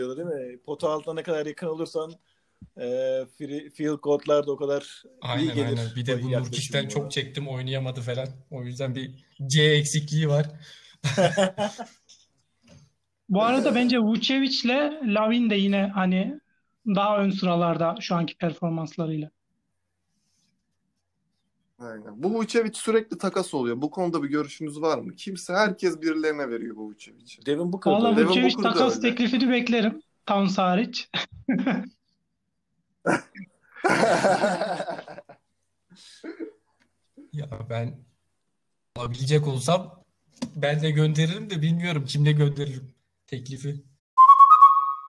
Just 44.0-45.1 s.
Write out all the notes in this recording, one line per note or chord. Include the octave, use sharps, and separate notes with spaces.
C6
C#6
C#6
D#6
C#6